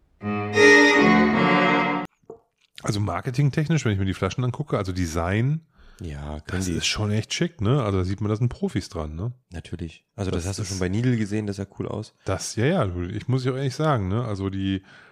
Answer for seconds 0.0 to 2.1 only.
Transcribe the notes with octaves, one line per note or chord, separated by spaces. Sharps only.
G#2
D4 G#4 A#4 D#6 A#6
D2 F3 F#4
D3 F3 F#3 A#3